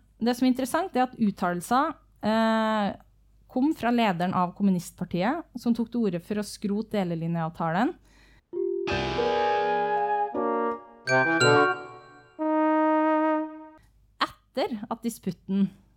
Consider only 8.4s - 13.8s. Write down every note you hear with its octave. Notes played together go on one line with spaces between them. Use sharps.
F4 G4
C2 G#4 D5 G6 E7
A#4 B4 G#5
F5
A#3 D4 F#4 C#5
C3 G6 D7
E3
B2 D3 F6 F7
F#4
D#4